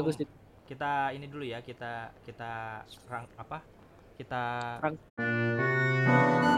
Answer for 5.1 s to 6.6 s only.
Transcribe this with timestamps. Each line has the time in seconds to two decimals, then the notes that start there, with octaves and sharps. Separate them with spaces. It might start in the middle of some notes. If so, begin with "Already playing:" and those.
5.18 A#2 D4
5.58 C3 F#4
6.06 E2 C#3 B3 D4 B4
6.42 F#2 D4 F#6